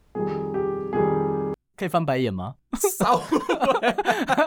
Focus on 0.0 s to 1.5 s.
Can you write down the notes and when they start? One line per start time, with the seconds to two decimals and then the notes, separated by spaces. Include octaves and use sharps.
0.15 F2 D#3 G3 G#4
0.54 G4
0.93 F2 D#3 G3 G#4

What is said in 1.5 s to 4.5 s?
可以翻白眼吗？稍微，